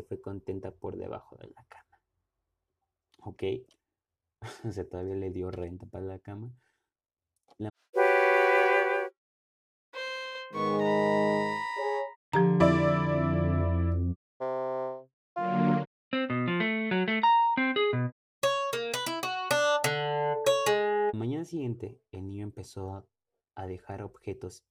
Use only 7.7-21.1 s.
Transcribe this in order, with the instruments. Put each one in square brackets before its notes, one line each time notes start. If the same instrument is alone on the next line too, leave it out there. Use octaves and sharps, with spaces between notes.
[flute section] F#4 G4 B4 C#5
[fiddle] C5
[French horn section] G#2 D#3 G#3 [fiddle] B3 C#6
[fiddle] A#5 B5
[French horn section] G#4 C#5
[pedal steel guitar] D3 [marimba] F3 G4 A#5
[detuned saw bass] F2 [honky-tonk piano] E4 D5
[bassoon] C3
[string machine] D3 F#3 A#3 [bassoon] F4
[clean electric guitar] C4
B2
F3
A3
F#3
A3
A#5
C4
G#4
B2
[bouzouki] C#5
A#3
B4
E4
F#4
D4
D3
C#5
G#3